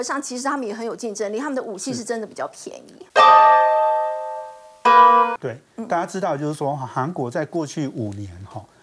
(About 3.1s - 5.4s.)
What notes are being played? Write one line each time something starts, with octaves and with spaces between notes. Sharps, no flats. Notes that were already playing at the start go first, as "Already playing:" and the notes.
C5 D#5 A5 D6
A#3 B4